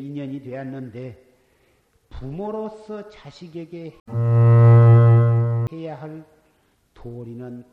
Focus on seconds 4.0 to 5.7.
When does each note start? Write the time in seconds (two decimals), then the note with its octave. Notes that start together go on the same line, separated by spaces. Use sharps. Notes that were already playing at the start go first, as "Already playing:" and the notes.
4.12 A#2